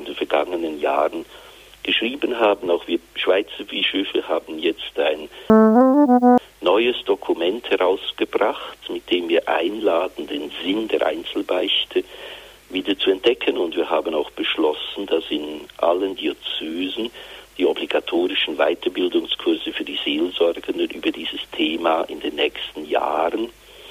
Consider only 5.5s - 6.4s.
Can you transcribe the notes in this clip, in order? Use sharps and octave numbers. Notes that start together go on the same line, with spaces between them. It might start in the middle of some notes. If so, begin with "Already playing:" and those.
Already playing: A3
B3
C4
D4
B3
B3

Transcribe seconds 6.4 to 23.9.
neues Dokument herausgebracht, mit dem wir einladen, den Sinn der Einzelbeichte wieder zu entdecken. Und wir haben auch beschlossen, dass in allen Diözesen die obligatorischen Weiterbildungskurse für die Seelsorgenden über dieses Thema in den nächsten Jahren